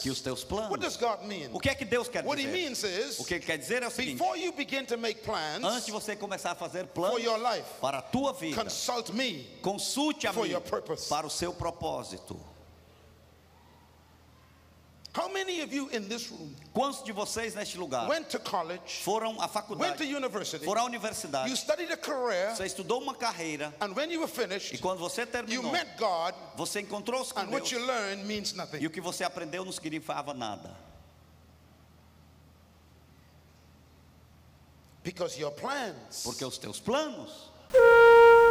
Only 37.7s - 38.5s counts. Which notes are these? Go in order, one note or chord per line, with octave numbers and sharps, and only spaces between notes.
C5
A#4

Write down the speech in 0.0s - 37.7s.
que os teus What planos. does God mean? O que é que Deus quer What he dizer? means is, O que ele quer dizer é o seguinte: before you begin to make plans antes de você começar a fazer for planos your life, para a tua vida, consult me. consulte a for mim your purpose. para o seu propósito. How many of you in this room Quantos de vocês neste lugar went to college, foram à went to faculdade, university, foram à universidade, you studied a career, você estudou uma carreira and when you were e finished, quando você you terminou, met God, você encontrou-se com and what Deus you learned means e nothing. o que você aprendeu não significava nada. Because your plans Porque os teus planos